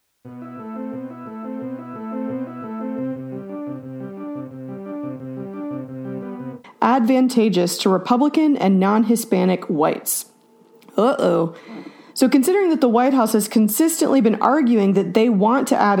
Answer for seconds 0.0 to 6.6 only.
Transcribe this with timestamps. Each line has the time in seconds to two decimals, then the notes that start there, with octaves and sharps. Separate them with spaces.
0.25 B2
0.42 E4
0.59 A3
0.76 C4
0.93 B2
1.10 E4
1.27 A3
1.44 C4
1.61 B2
1.78 E4
1.96 A3
2.12 C4
2.29 B2
2.47 E4
2.64 A3
2.81 C4
2.98 C3
3.15 C3
3.32 G3
3.49 D4
3.67 C3
3.83 C3
4.00 G3
4.17 D4
4.35 C3
4.51 C3
4.68 G3
4.86 D4
5.03 C3
5.20 C3
5.37 G3
5.54 D4
5.71 C3
5.88 C3
6.05 G3
6.22 B3
6.39 C3